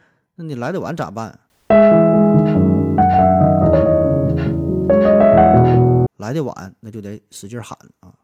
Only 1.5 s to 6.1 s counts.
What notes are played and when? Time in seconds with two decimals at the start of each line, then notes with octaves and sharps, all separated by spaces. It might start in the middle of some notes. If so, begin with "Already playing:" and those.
1.70 G#3 E5
1.91 E3
2.13 G#3
2.34 D#3
2.55 F#2
2.76 F#2
2.98 F#2 F#5
3.14 F#5
3.19 F#2 E5
3.40 D#3 D#5
3.61 E2 D#5
3.73 C#5
3.82 E2 D#5
4.04 C#3
4.25 E2
4.46 E2
4.68 F#3
4.89 G#3 C#5
5.05 G#3 D#5
5.20 E5
5.32 E2
5.37 F#5
5.53 B2
5.74 B2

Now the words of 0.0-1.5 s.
那你来的晚咋办？